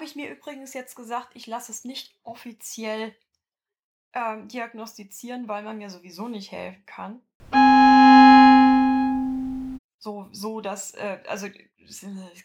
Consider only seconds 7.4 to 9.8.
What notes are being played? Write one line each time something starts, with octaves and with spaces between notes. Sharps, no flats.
C4 G#5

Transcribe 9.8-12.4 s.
So, so dass, äh, also es es